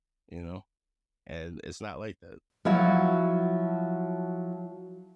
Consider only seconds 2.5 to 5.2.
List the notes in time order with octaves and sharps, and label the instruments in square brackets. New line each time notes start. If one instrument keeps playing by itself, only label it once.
[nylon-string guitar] F3 F#3 E4 F#4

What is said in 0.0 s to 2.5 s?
You know? And it's not like that.